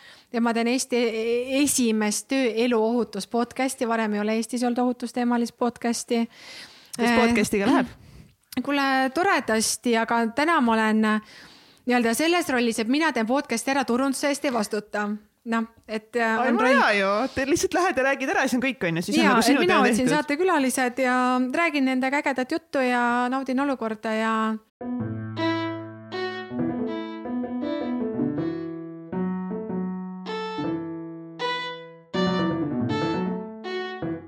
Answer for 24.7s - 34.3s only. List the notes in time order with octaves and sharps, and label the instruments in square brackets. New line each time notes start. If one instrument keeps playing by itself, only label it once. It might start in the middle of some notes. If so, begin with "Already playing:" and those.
[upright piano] B3
A2
[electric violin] E4
F#4
[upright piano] B2
E3
B3
A3
[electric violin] E4
[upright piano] B3
B3
[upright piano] D4 [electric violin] E4
[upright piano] B3
A3
B2
D3
[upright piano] E3 [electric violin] F#4
[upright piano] F#3
A3
F#3
[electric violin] A4
[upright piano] D3
E3
[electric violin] B4
[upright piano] F#3 [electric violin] D5
[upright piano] F#3
E3
E3
D3
B2
A2
[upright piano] D3 [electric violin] A4
[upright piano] E3
F#3
A3
[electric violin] F#4
[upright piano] E3